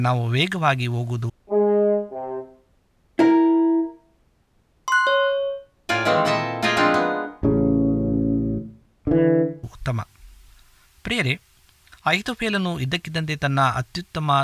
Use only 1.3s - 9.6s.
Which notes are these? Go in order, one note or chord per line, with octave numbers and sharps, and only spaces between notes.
G#3
C3
E4 A#4
C6 F#6
C#5
A2 A#3 F4 D5 G#5
D#3 E3 G#3 A#3 C4
A#2 E4 A4 D#5 E5 A5
A#3 F4 G#4 D#5 G5 G#5
F3 G#3 C4 D4 D#4 F4
B3
A1 C#3
D3 E3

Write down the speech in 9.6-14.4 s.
ಉತ್ತಮ. ಪ್ರಿಯರೇ, ಅಹಿತೋಫೇಲನು ಇದ್ದಕ್ಕಿದ್ದಂತೆ ತನ್ನ ಅತ್ಯುತ್ತಮ